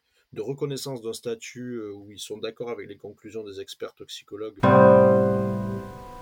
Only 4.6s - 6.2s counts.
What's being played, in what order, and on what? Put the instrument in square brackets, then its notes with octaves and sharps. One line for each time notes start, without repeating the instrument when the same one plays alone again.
[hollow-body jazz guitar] A2 C3 G3 [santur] B3 C5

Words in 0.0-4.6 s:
de reconnaissance d'un statut euh, où ils sont d'accord avec les conclusions des experts toxicologues